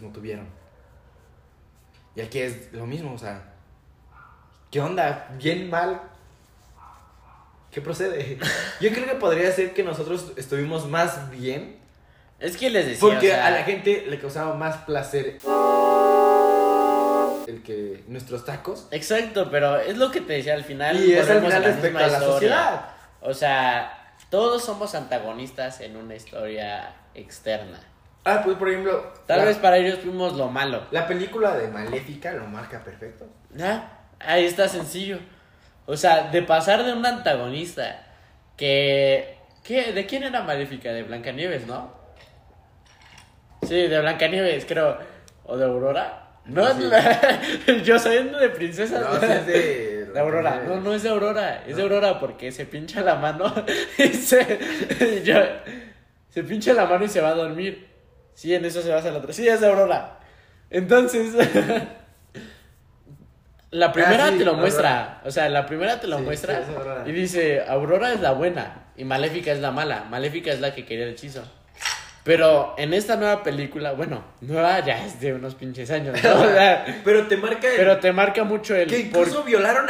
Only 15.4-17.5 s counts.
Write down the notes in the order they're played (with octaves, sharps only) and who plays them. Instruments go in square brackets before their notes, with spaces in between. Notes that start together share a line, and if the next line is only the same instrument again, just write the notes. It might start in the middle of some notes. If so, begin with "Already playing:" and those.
[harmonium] B3 D4 G4 G#4 C#5